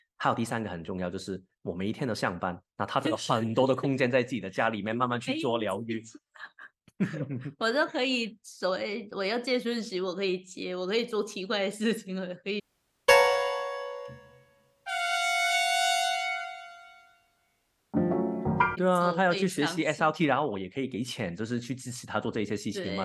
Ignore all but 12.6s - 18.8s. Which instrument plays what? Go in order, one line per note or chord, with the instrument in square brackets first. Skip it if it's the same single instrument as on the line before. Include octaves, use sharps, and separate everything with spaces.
[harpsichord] B4 C#5 F5 F#5 A5 A#5
[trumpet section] F5 F#5
[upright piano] G2 D#3 F3
F#3 A3 C#4 F4
G#1 F#2
B5 D6 F6 G6 C7 D7